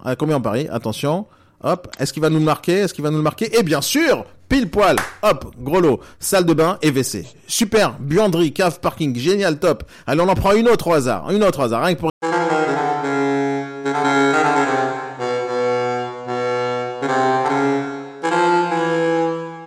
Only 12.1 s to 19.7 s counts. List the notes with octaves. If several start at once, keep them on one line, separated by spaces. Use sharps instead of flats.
E3
F3
E3
D#3
C#3
D3
C#3
C#3
D3
C#3
D#3
D3
C#3
C3
B2
B2
B2
C#3
C3
D3
C#3
E3
F3
E3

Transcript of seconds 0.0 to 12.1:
Hein, Combien on parie? Attention. Hop, est-ce qu'il va nous le marquer? Est-ce qu'il va nous le marquer? Et bien sûr, pile poil. Hop, gros lot, salle de bain et WC. Super, buanderie, cave, parking, génial, top. Allez, on en prend une autre au hasard, une autre au hasard, rien que pour